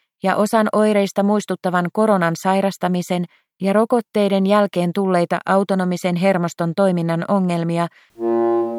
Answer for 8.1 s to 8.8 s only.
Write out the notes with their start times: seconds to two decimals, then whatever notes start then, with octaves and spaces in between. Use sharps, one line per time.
8.18 A#2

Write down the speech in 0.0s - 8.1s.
ja osan oireista muistuttavan koronan sairastamisen ja rokotteiden jälkeen tulleita autonomisen hermoston toiminnan ongelmia,